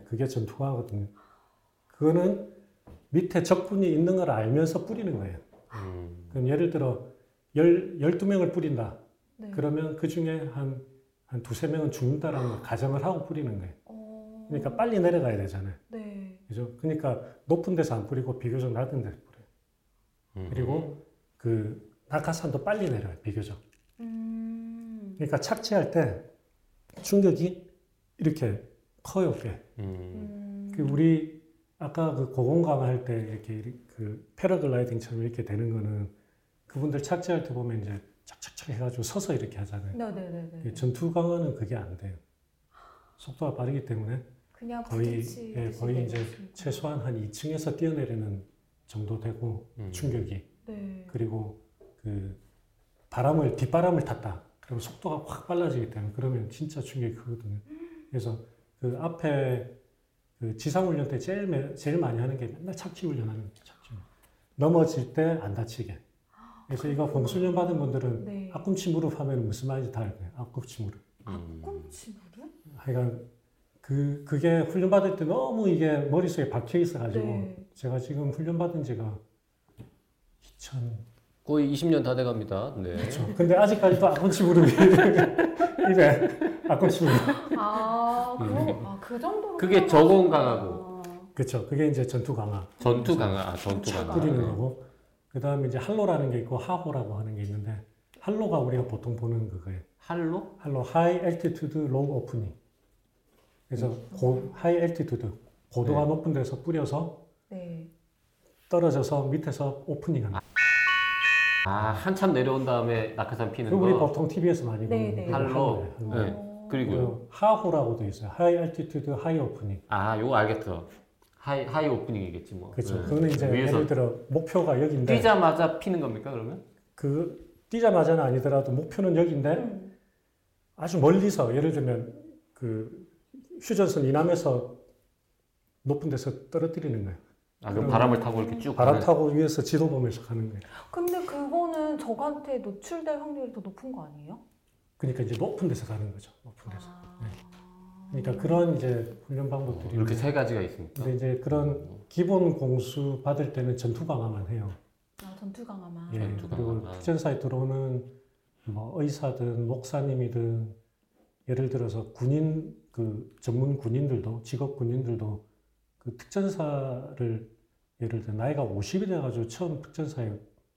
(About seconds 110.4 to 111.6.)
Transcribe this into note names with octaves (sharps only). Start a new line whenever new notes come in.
F#6 A6 A#6 C#7 D#7 E7
C#6 F#7
A6 A#6 D#7 E7 G7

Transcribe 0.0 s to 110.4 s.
그게 전투화거든요. 그거는 밑에 적군이 있는 걸 알면서 뿌리는 거예요. 음. 그럼 예를 들어 열, 12명을 뿌린다. 네. 그러면 그 중에 한, 한 두세 명은 죽는다라는 걸 가정을 하고 뿌리는 거예요. 어. 그러니까 빨리 내려가야 되잖아요. 네. 그죠? 그러니까 높은 데서 안 뿌리고 비교적 낮은 데서 뿌려요. 음. 그리고 그 낙하산도 빨리 내려요. 비교적. 음. 그러니까 착지할 때 충격이 이렇게 커요. 꽤. 음. 음. 그 우리 아까 그 고공강 할때 이렇게 그 패러글라이딩처럼 이렇게 되는 거는 그분들 착지할 때 보면 이제 착착착 해가지고 서서 이렇게 하잖아요. 네, 네, 네, 네. 이 전투 강화는 그게 안 돼요. 속도가 빠르기 때문에 그냥 거의 예, 거의 이제 되겠습니다. 최소한 한 2층에서 뛰어내리는 정도 되고 음. 충격이 네. 그리고 그 바람을 뒷바람을 탔다. 그러면 속도가 확 빨라지기 때문에 그러면 진짜 충격이 크거든요. 그래서 그 앞에 그 지상훈련 때 제일, 매- 제일 많이 하는 게 맨날 착지 훈련하는 게 착지. 넘어질 때 안 다치게. 그래서 이거 공수련 받은 분들은 네. 앞꿈치 무릎 하면 무슨 말인지 다 알 거예요. 앞꿈치 무릎. 음. 꿈치 무릎? 하여간 그 그게 훈련 받을 때 너무 이게 머릿속에 박혀 있어가지고 네. 제가 지금 훈련 받은 지가 2000 거의 20년 다 돼갑니다. 네. 그렇죠. 근데 아직까지도 앞꿈치 무릎이 이래 앞꿈치 무릎. 아, 그, 아, 그 정도로. 그게 저공 강하고. 그렇죠. 그게 이제 전투 강하 전투 강하, 아, 전투 강하. 뿌리는 네. 거고 그 다음에 이제 HALO라는 게 있고 HAHO라고 하는 게 있는데 HALO가 우리가 보통 보는 그거예요. HALO? HALO high altitude low opening. 그래서 고, high altitude 고도가 네. 높은 데서 뿌려서 네. 떨어져서 밑에서 오프닝 합니다.